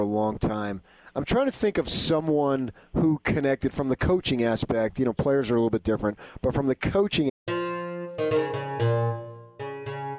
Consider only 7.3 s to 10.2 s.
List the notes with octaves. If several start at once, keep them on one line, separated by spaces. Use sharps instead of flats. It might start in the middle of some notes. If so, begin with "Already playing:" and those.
F3
D#3
D#3
C#3
C#3
A#2
C#3
C#3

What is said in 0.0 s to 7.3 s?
a long time. I'm trying to think of someone who connected from the coaching aspect. You know, players are a little bit different, but from the coaching